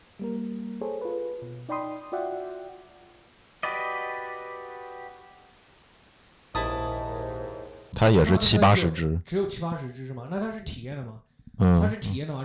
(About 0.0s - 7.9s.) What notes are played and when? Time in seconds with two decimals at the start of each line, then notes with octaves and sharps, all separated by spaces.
0.19 G3 A#3 A#4
0.81 G#4 A4 C5 C#5
1.01 F4 B4
1.42 B2
1.69 D#4 D5 G5 B5 C6 D#6
2.12 F4 F#4 D5 E5 F#5 G5
3.63 F#4 G4 B4 D5 D#5
6.55 A#1 D#2 G#2 E4 A5 D#6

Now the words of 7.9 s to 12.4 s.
它也是七八十只。只有七八十只是吗？那它是体验的吗？嗯它嗯，是体验的吗？